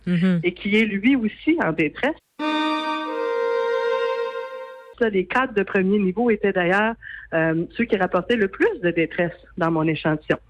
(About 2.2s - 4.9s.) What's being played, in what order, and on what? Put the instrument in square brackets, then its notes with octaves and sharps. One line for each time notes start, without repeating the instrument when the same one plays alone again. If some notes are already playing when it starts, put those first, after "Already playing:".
[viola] D#4 D6
A#4 C5